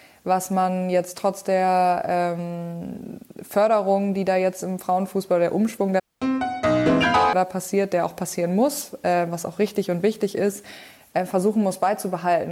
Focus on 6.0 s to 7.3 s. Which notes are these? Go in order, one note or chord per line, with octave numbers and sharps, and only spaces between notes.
C4
F#5
B1 D#5
E3 G#3 C4
F5 B5 G6 G#6 D7 F7
A4 C5 F#5 G#5 B5 D#6